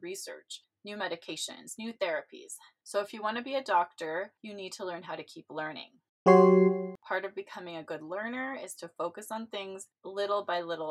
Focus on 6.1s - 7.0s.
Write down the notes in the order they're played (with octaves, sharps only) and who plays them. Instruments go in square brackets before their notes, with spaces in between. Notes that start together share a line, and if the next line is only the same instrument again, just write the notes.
[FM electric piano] F#3 F#4 G4 C#5 C6 C7